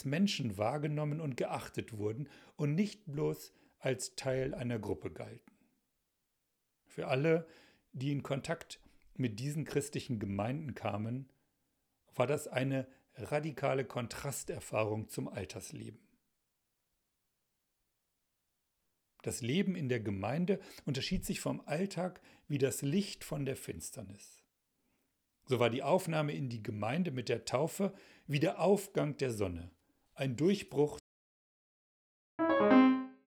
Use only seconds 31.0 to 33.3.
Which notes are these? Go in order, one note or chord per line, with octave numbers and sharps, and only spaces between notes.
E4
C#5
G#3
C4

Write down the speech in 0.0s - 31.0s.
Menschen wahrgenommen und geachtet wurden und nicht bloß als Teil einer Gruppe galten. Für alle, die in Kontakt mit diesen christlichen Gemeinden kamen, war das eine radikale Kontrasterfahrung zum Altersleben. Das Leben in der Gemeinde unterschied sich vom Alltag wie das Licht von der Finsternis. So war die Aufnahme in die Gemeinde mit der Taufe wie der Aufgang der Sonne, ein Durchbruch